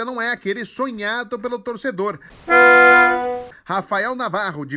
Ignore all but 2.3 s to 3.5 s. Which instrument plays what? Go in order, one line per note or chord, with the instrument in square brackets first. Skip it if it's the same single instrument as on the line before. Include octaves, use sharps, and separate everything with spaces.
[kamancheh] B3 B4 [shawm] F4